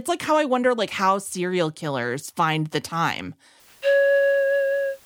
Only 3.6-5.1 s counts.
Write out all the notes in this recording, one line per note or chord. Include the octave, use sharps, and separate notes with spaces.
C#5